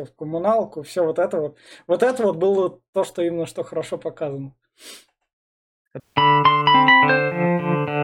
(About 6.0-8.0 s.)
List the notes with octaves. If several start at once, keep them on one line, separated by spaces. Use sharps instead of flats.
D3 B5
D3 C6
B5
C4
B5
D3
C5
F3
D3
D3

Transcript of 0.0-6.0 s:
в коммуналку, все вот это вот. Вот это вот было то, что именно что хорошо показано. А